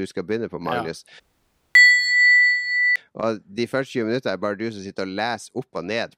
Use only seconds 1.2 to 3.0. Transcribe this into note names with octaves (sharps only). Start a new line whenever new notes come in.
B6